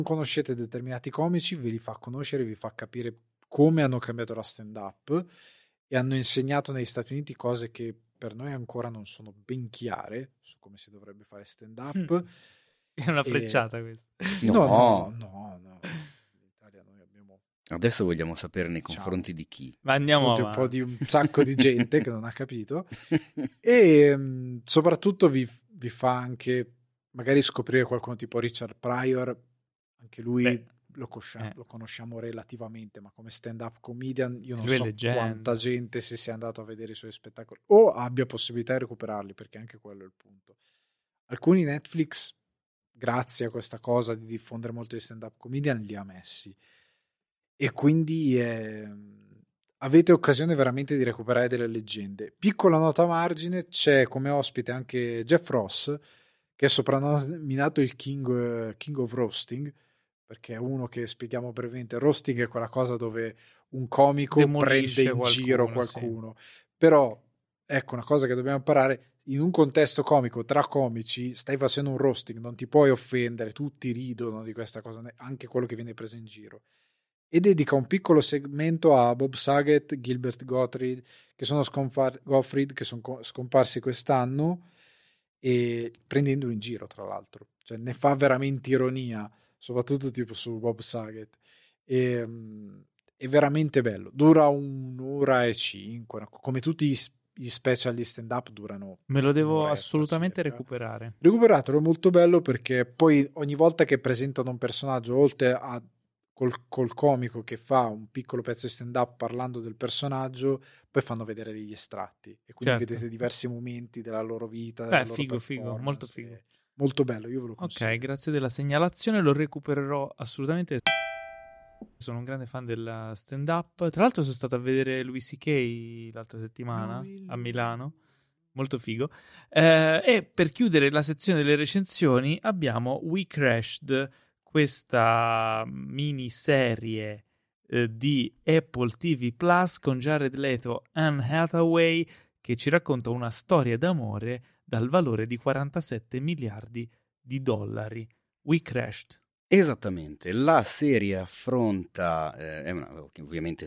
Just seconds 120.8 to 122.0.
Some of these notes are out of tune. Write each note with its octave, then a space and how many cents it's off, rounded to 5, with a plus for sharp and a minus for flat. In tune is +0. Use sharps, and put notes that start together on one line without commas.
E5 +5 G5 +0